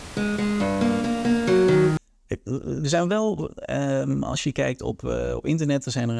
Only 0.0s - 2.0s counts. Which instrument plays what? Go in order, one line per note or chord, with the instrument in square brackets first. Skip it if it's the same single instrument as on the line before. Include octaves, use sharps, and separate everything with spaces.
[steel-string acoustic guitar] G#3
G#3
G2
A#3
A#3
A#3
F#3
D#3